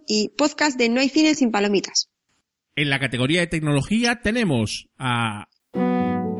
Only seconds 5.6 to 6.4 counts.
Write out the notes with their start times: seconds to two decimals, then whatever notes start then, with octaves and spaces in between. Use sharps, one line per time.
5.75 F#3 B3
6.00 G#2
6.24 A3